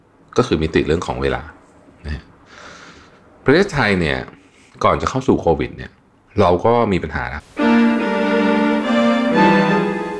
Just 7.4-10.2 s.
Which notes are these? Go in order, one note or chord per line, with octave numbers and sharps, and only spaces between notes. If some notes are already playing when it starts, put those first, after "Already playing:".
A#3 D4 E4 A#4
G3 A3 D4 A#4
A#3 C4 D5
E3 F3 G3 D#4 B4 A5
G#4